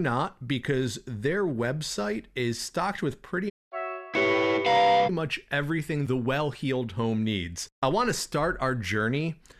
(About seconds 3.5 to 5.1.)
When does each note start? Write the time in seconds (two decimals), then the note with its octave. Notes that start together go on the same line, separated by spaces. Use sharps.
3.73 F#4 C#5 E5
4.15 E4 G4 B4 C#5 C#7
4.66 C2 D4 B4 F5 A#5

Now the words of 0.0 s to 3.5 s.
not, because their website is stocked with pretty